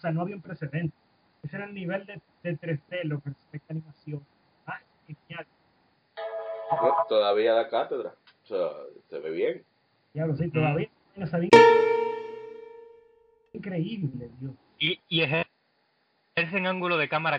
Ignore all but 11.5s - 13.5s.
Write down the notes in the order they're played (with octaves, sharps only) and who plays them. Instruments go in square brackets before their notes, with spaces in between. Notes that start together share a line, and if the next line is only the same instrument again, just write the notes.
[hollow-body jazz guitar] A4 A#4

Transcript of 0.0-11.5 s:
sea, no había un precedente. Ese era el nivel de, de 3D, lo que respecta a animación. Ah, genial. No, todavía da cátedra. O sea, se ve bien. Diablo, sí, todavía no sabía